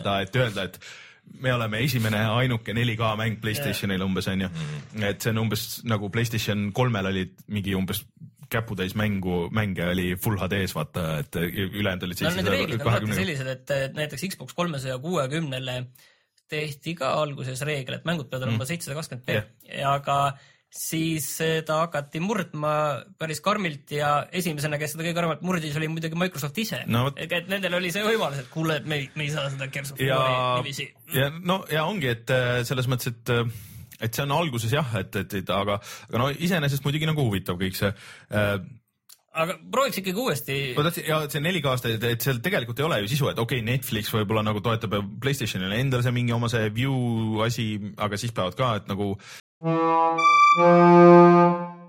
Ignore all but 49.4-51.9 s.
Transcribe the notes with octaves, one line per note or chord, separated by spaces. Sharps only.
E3
D6
F3